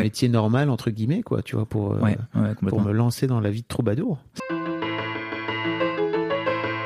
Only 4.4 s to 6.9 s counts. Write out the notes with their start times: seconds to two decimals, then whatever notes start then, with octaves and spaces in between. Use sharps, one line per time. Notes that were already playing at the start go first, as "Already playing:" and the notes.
Already playing: C5
4.49 E3
4.66 E3
4.82 A2
4.98 A2
5.15 A2
5.32 A2
5.48 A2
5.65 E3
5.80 E3 C5
5.97 E3 G#4
6.13 E3 A4
6.30 A2 C#5
6.46 A2 C5
6.63 A2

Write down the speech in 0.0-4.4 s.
métier normal entre guillemets, quoi, tu vois, pour Ouais, ouais, pour me lancer dans la vie de troubadour.